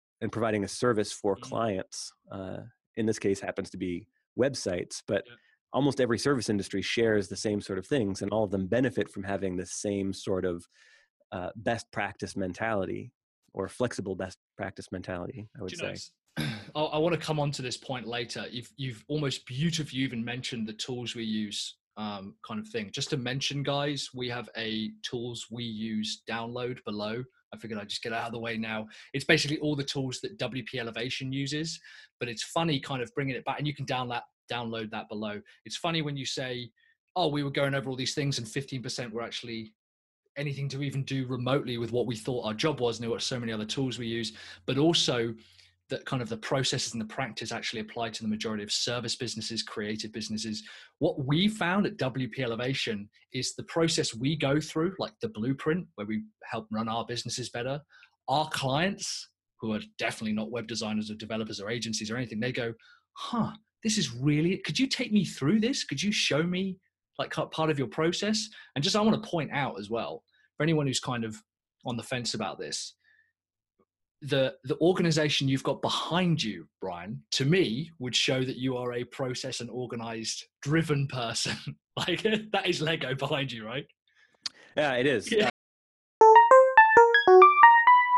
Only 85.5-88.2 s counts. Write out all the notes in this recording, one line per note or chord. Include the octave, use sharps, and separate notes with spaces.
A4
A#5
C5
A5
A#4
G#6
F#4
D6
A#5
B5